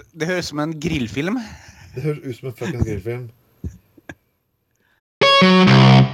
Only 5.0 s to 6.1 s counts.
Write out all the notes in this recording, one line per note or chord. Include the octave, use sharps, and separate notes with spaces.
C#5
F#3
C2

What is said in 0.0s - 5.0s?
det høres som en grillfilm. Det høres ut som en fuckings grillfilm.